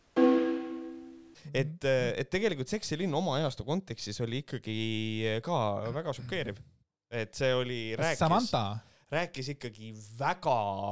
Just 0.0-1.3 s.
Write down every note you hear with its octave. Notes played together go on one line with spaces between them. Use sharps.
C4 E4 B4